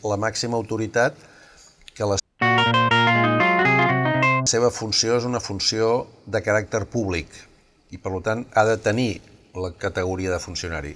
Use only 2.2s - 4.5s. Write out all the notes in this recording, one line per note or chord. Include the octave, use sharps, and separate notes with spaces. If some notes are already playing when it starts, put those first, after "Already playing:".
A#2 F#4
A#4
A#2
C5
A#2 A#4
F4
G#3
D#4
F#3 F4
F#4
C3 G#4
F4
C3 F#4
D#4
C3
C5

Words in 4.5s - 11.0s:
seva funció és una funció de caràcter públic i, per tant, ha de tenir la categoria de funcionari.